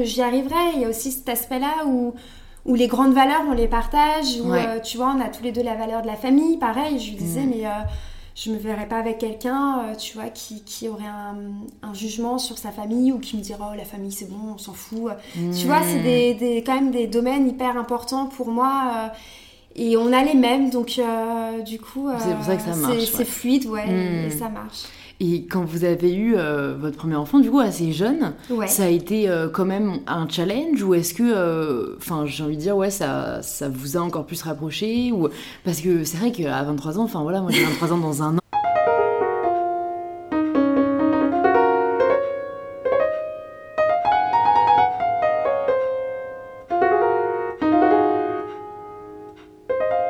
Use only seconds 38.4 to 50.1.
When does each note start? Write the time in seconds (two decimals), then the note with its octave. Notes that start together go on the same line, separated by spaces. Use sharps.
38.53 G#5
38.64 F5
38.75 D#5
38.87 A#4
38.98 G#4
39.21 F#4
39.43 F4
40.32 D#4
40.55 C#4
40.77 C#4
40.99 D#4
41.13 D#4
41.21 C#4
41.32 F4
41.44 F#4
41.54 A#4
42.00 C5
42.10 C#5
42.85 C5
42.92 C#5
43.00 D#5
43.78 D#5
43.89 F5
44.05 G#5
44.12 F#5
44.33 A#5
44.45 G#5
44.56 A#5
44.67 G#5
44.78 F#5
45.00 F5
45.22 D#5
45.45 C#5
45.68 C5
46.70 F4
46.81 F#4
46.91 G#4
47.02 A#4
47.62 D#4
47.72 F4
47.82 F#4
47.91 G#4
49.69 C5
49.80 D#5
49.91 F5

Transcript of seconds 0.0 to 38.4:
j'y arriverais. Il y a aussi cet aspect-là où où les grandes valeurs on les partage, où Ouais. tu vois on a tous les deux la valeur de la famille, pareil. Je lui disais Mm. mais je me verrais pas avec quelqu'un, euh, tu vois, qui, qui aurait un, un, jugement sur sa famille ou qui me dirait oh la famille c'est bon, on s'en fout. Tu vois, c'est des, des, quand même des domaines hyper importants pour moi. Euh, et on a les mêmes, donc euh, du coup, c'est pour ça que ça marche. C'est fluide, ouais, et ça marche. Et quand vous avez eu euh, votre premier enfant, du coup, assez jeune, ça a été euh, quand même un challenge ou est-ce que, euh, enfin, j'ai envie de dire, ouais, ça, ça vous a encore plus rapproché ou parce que c'est vrai qu'à 23 ans, enfin voilà, moi j'ai 23 ans dans un